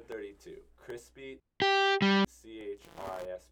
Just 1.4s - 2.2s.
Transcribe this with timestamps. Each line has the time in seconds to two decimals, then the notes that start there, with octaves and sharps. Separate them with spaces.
1.62 G4
2.02 G3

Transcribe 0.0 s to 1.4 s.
thirty two, crispy